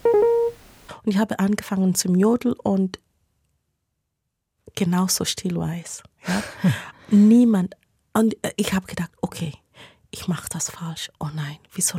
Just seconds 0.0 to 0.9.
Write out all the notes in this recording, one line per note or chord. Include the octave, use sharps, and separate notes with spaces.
A#4
G#4
A#4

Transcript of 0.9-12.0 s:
Und ich habe angefangen zum Jodel und genauso still war es. Ja. Niemand. Und ich habe gedacht, okay, ich mache das falsch. Oh nein, wieso